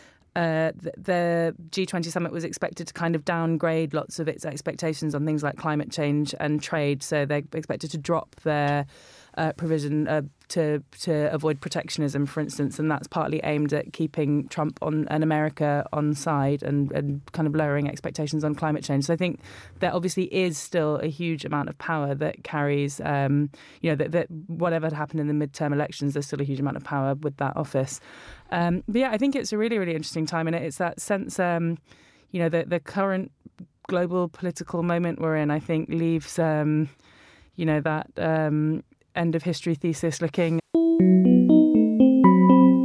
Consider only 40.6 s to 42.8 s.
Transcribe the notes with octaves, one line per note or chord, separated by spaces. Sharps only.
E4
F#3
B3
D#4
A3
C4
F#3 B5
C4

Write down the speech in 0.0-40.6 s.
uh, the, the G20 summit was expected to kind of downgrade lots of its expectations on things like climate change and trade. So they're expected to drop their uh, provision, uh, to to avoid protectionism, for instance, and that's partly aimed at keeping Trump on and America on side and, and kind of lowering expectations on climate change. So I think there obviously is still a huge amount of power that carries, um, you know, that, that whatever happened in the midterm elections, there's still a huge amount of power with that office. Um, but yeah, I think it's a really really interesting time, and it's that sense, um, you know, the the current global political moment we're in. I think leaves. Um, you know that um, end of history thesis looking